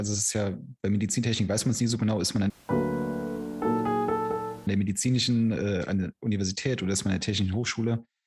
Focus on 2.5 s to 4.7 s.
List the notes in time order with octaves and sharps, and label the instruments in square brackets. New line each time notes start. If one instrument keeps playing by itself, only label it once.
[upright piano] D2 D3 F#3 A#3 [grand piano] B4
[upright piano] A#2 F#3 A#3 D#4 [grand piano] A4
[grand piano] G#4
A4
A4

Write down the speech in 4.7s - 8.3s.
der medizinischen, äh, an der Universität oder ist man an der technischen Hochschule?